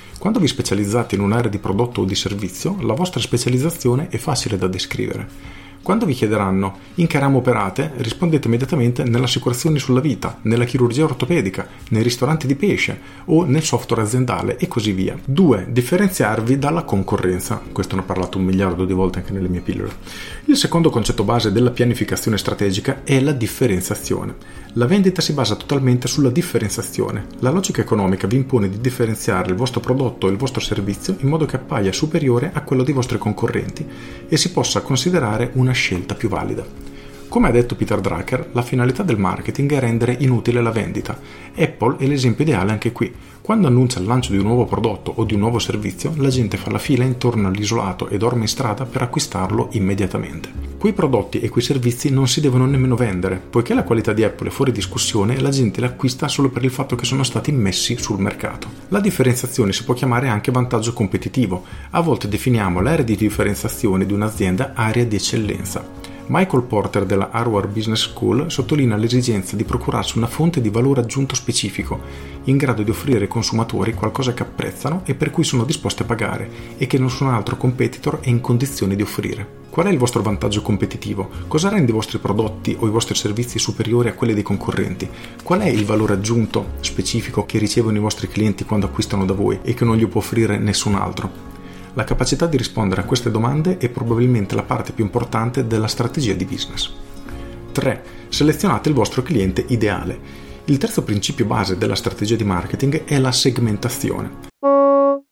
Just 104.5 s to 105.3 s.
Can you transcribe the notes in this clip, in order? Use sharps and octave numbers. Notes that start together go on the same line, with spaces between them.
C#4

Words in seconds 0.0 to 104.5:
Quando vi specializzate in un'area di prodotto o di servizio, la vostra specializzazione è facile da descrivere. Quando vi chiederanno in che ramo operate, rispondete immediatamente nelle assicurazioni sulla vita, nella chirurgia ortopedica, nei ristoranti di pesce o nel software aziendale e così via. 2. Differenziarvi dalla concorrenza. Questo ne ho parlato un miliardo di volte anche nelle mie pillole. Il secondo concetto base della pianificazione strategica è la differenziazione. La vendita si basa totalmente sulla differenziazione. La logica economica vi impone di differenziare il vostro prodotto o il vostro servizio in modo che appaia superiore a quello dei vostri concorrenti e si possa considerare una scelta più valida. Come ha detto Peter Drucker, la finalità del marketing è rendere inutile la vendita. Apple è l'esempio ideale anche qui. Quando annuncia il lancio di un nuovo prodotto o di un nuovo servizio, la gente fa la fila intorno all'isolato e dorme in strada per acquistarlo immediatamente. Quei prodotti e quei servizi non si devono nemmeno vendere, poiché la qualità di Apple è fuori discussione, la gente li acquista solo per il fatto che sono stati messi sul mercato. La differenziazione si può chiamare anche vantaggio competitivo. A volte definiamo l'area di differenziazione di un'azienda area di eccellenza. Michael Porter della Harvard Business School sottolinea l'esigenza di procurarsi una fonte di valore aggiunto specifico, in grado di offrire ai consumatori qualcosa che apprezzano e per cui sono disposti a pagare e che nessun altro competitor è in condizione di offrire. Qual è il vostro vantaggio competitivo? Cosa rende i vostri prodotti o i vostri servizi superiori a quelli dei concorrenti? Qual è il valore aggiunto specifico che ricevono i vostri clienti quando acquistano da voi e che non gli può offrire nessun altro? La capacità di rispondere a queste domande è probabilmente la parte più importante della strategia di business. 3. Selezionate il vostro cliente ideale. Il terzo principio base della strategia di marketing è la segmentazione.